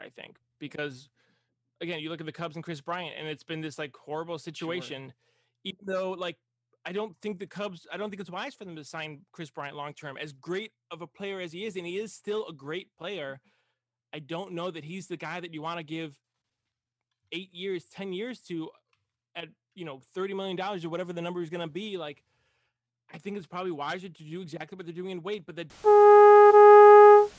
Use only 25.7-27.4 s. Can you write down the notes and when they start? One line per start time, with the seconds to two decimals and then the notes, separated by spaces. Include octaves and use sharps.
25.86 G#4
26.53 G#4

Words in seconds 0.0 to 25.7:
I think because again, you look at the Cubs and Kris Bryant, and it's been this like horrible situation. Sure. Even though like I don't think the Cubs, I don't think it's wise for them to sign Kris Bryant long term. As great of a player as he is, and he is still a great player, I don't know that he's the guy that you want to give eight years, ten years to at you know, $30 million or whatever the number is going to be, like, I think it's probably wiser to do exactly what they're doing and wait, but that